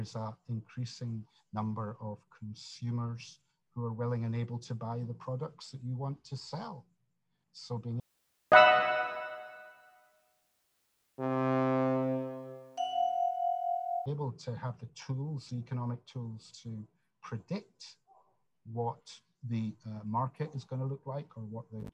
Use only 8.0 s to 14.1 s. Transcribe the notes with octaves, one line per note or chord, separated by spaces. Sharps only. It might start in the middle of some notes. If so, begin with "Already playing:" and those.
D#5 F#5 B5 E6
C3
F5 F#5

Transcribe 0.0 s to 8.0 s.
is an increasing number of consumers who are willing and able to buy the products that you want to sell. So being